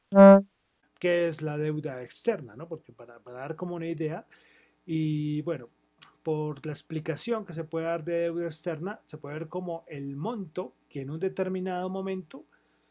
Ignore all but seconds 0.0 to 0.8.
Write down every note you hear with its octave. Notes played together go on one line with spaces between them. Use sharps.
G3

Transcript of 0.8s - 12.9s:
qué es la deuda externa, ¿no? Porque para, para dar como una idea, y bueno, por la explicación que se puede dar de deuda externa, se puede ver como el monto que en un determinado momento